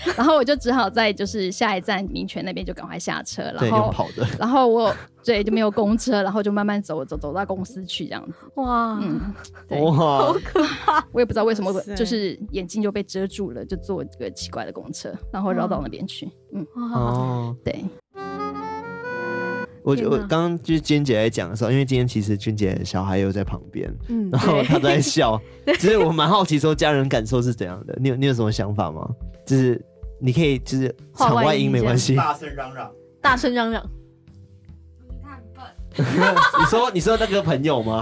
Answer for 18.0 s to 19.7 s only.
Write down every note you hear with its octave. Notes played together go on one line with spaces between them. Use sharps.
F2 C#3 F#3 G4
G#4
G#4
A4
A#4
A#2 F#3 A3 C4 F4 B4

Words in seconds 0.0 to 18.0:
然后我就只好在就是下一站民权那边就赶快下车，然后跑的，然后我对就没有公车，然后就慢慢走走走到公司去这样子。哇，嗯，哇，好可怕！我也不知道为什么，就是眼睛就被遮住了，就坐这个奇怪的公车，然后绕到那边去。嗯，哦，对。